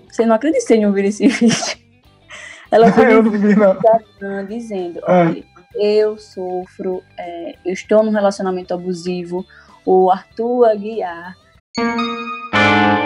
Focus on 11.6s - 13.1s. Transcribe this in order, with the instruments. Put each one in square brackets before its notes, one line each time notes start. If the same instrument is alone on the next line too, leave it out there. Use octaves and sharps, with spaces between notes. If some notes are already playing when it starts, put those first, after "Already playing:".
[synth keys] A#3 C#7
D#6
[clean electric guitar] G#2 D4 [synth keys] A4 C5 D5